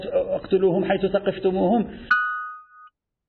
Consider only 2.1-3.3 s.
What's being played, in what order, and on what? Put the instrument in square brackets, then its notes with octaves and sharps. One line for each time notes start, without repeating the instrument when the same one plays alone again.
[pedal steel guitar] D#6 F#6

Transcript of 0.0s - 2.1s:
اقتلوهم حيث ثقفتموهم